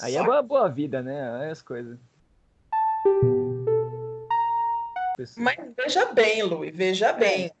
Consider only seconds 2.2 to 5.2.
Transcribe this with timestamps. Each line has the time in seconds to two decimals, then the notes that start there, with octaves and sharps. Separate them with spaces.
2.72 A5
3.05 G4
3.22 B2
3.67 A4
4.30 A#5
4.96 F#5